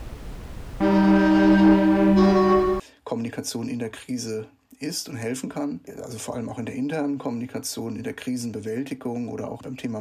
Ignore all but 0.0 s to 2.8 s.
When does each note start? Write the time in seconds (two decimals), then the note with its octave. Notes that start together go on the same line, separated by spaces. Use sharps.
0.80 G3 D#4
2.15 F#4